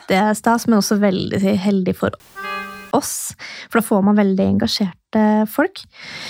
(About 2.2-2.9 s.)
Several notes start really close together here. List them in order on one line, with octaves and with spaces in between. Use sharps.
G4 G3 G#4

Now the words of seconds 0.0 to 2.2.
det er stas, men også veldig heldig for